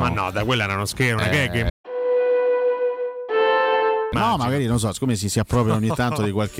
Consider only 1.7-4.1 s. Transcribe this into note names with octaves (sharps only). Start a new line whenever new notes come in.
B4
A4 C5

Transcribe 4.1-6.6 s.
no, magari non so, siccome si, si appropriano ogni tanto di qualche